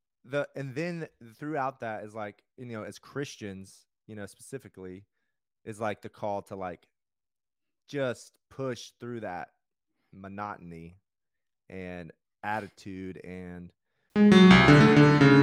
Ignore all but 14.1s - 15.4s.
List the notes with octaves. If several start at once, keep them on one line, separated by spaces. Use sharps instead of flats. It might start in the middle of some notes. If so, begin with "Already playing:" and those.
G#3
F#3
C2
D3
A3
D3
C#3